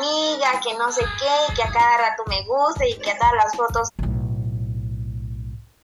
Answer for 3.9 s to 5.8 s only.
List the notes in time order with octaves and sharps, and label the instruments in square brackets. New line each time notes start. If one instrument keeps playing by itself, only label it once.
[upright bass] B1 A2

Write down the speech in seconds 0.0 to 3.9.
amiga, que no sé qué, y que a cada rato me gusta y que a todas las fotos